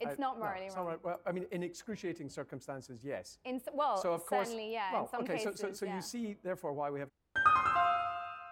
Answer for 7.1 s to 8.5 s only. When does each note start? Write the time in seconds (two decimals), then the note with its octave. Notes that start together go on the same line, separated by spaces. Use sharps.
7.36 G6
7.46 D#6
7.56 C6
7.66 E6
7.75 F5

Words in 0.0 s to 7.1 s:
it's I- not no, morally it's wrong. not. Well, I mean, in excruciating circumstances, yes. In well, so of course, certainly, yeah. Well, in some okay, cases, so, so, so yeah. you see, therefore, why we have